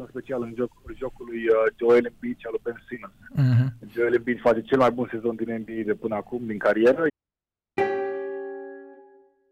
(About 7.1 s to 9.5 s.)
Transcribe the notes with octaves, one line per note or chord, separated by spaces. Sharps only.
C#4 G4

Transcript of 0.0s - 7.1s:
în special în joc, jocul lui uh, Joel Embiid și al lui Ben Simmons. Uh-huh. Joel Embiid face cel mai bun sezon din NBA de până acum, din carieră,